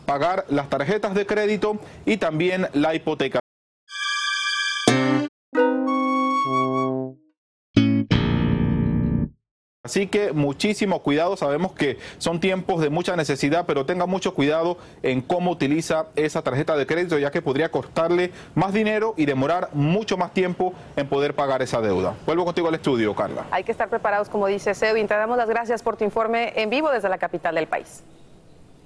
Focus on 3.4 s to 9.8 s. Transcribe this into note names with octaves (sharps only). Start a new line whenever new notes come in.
D6 G6 G#6
C3 D4
C4 D#4 B4 A#5
C#6
C3
A2 C#4
D1 A#1 E2 A#2